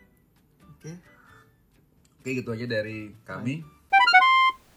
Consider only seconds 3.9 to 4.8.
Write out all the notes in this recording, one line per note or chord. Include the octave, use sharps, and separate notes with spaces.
G5
B5
F6
F#5
C6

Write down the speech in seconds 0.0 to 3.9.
oke. Oke gitu aja dari kami